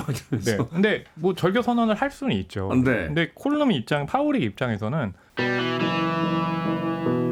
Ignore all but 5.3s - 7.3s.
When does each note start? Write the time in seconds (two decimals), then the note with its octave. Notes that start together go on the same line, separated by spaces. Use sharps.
5.39 B2 G3
5.59 E3
5.80 F#1 E3
6.23 F#1
6.65 F#1
7.06 B2